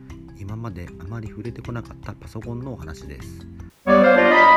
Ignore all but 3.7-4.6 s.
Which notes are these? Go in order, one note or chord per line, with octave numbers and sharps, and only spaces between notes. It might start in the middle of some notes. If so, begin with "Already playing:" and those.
D#2 G3 B3 C#5 D5
C5 F5
D4 F4 D5 D#5
D#5 A#5 B5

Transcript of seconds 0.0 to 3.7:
今まであまり触れてこなかったパソコンのお話です。